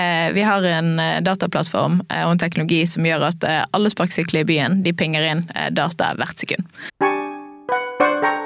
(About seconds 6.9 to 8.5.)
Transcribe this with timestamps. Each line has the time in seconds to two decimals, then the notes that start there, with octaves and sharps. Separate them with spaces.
7.01 D4 G4 G#5 A5 C#6
7.69 B4 F#5
8.00 D4 C5 D5 F#5 C#6
8.22 A4 G5 A#5 C#6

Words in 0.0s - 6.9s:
vi har en eh, dataplattform og en teknologi som gjør at alle sparkesykler i byen de pinger inn data hvert sekund.